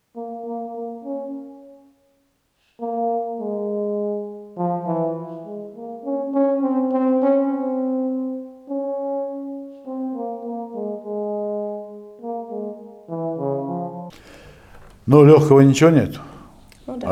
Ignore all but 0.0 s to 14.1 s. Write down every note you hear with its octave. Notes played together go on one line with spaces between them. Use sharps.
A#3
A#3
A#3
C#4
A#3
G#3
F3
E3
G#3
A#3
C#4
C#4
C4
C4
C#4
C4
C#4
C4
A#3
A#3
G#3
G#3
A#3
G#3
E3
C#3
F3